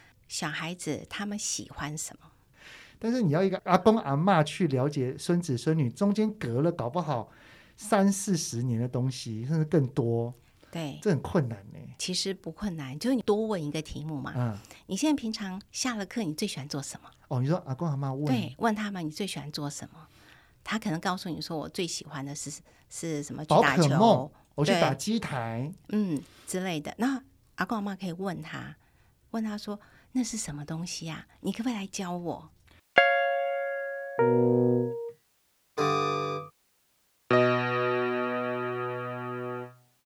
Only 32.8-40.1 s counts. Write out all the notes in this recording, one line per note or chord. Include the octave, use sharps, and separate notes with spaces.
C#5 F5
B2 A#4
G2 D3 D6 D#6
B2 D#5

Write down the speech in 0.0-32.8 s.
小孩子他们喜欢什么。但是你要一个阿公阿妈去了解孙子孙女，中间隔了搞不好三四十年的东西，甚至更多。对，这很困难呢。其实不困难，就是你多问一个题目嘛。嗯，你现在平常下了课，你最喜欢做什么？哦，你说阿公阿妈问，对，问他们你最喜欢做什么？他可能告诉你说，我最喜欢的是是什么？去打球，我去打机台，嗯之类的。那阿公阿妈可以问他，问他说那是什么东西呀？你可不可以来教我？